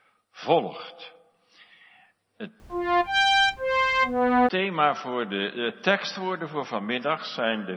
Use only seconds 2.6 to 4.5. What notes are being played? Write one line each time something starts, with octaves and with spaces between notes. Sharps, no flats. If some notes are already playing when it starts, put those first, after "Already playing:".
F4
G5
C5
B3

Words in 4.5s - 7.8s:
thema voor de, de tekstwoorden voor vanmiddag zijn de